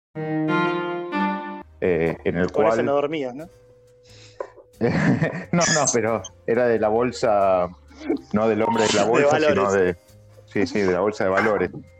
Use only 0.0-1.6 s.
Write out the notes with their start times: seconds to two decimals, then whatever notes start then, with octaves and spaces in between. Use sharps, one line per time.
0.15 D#3
0.48 F3 F4
1.12 G3 D4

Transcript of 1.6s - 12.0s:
eh, en el cual no dormías, ¿no? no, no, pero era de la bolsa, no del hombre de la De bolsa, sino de sí, sí, de la bolsa de valores.